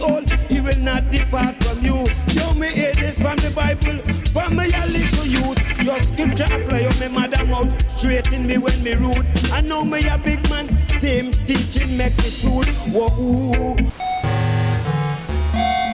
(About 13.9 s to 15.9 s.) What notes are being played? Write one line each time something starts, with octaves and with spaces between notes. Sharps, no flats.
F#5
E2 A2 D#3
D3 E3
D2
A3 F5 F#5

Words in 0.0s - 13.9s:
old, he will not depart from you. You may hear this from the Bible, from me a little youth. Your scripture apply on me mother mouth, straighten me when me rude. I know me a big man, same teaching make me shoot. Whoa,